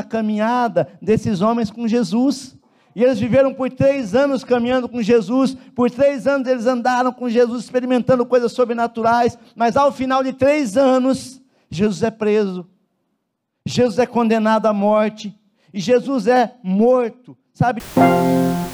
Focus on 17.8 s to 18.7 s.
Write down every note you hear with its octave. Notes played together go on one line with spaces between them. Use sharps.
C3 F3 C4 F5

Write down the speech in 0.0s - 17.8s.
caminhada desses homens com Jesus. E eles viveram por três anos caminhando com Jesus, por três anos eles andaram com Jesus, experimentando coisas sobrenaturais, mas ao final de três anos, Jesus é preso, Jesus é condenado à morte, e Jesus é morto, sabe,